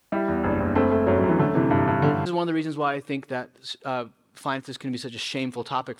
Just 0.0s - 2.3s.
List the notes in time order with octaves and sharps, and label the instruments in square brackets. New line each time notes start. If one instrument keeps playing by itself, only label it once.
[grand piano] G3 [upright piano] E4
[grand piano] E2
[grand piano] F#1 [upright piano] D4
[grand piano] F#1
[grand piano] A3 [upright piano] C4
[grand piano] A3
[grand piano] F#2 [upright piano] F#3
[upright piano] F#3
[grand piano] F#2
[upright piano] E3
[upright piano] D3 [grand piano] A3
[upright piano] C3 [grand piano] E3
[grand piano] G2 [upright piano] C3
[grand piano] G2
[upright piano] D3